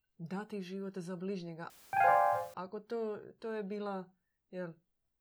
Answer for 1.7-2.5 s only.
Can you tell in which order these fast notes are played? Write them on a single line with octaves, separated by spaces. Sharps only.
G5 G#5 F5 C5 D5